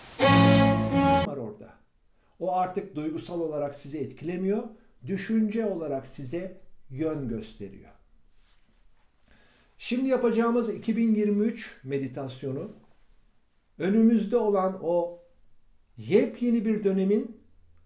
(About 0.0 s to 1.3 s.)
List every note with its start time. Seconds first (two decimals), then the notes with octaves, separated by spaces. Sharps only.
0.21 A1 A2 F3 C#4
0.92 F2 D#3 C#4